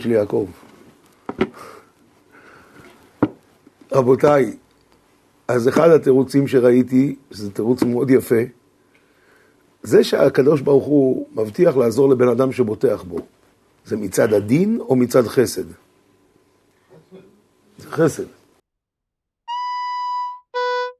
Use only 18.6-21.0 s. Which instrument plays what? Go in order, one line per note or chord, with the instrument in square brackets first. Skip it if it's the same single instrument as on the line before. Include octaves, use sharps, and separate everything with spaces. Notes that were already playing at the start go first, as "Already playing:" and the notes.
[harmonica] B5
B4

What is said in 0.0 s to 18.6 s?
של יעקב. רבותיי, אז אחד התירוצים שראיתי, זה תירוץ מאוד יפה, זה שהקדוש ברוך הוא מבטיח לעזור לבן אדם שבוטח בו. זה מצד הדין או מצד חסד? זה חסד.